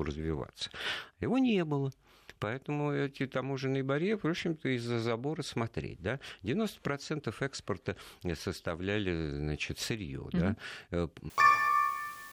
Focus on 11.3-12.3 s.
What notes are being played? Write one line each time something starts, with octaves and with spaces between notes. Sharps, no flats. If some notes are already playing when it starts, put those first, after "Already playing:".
C#6 D6 A6 D7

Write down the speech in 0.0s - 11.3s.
развиваться. Его не было. Поэтому эти таможенные барьеры, в общем-то, из-за забора смотреть. Да? 90% экспорта составляли значит, сырье, mm-hmm. да?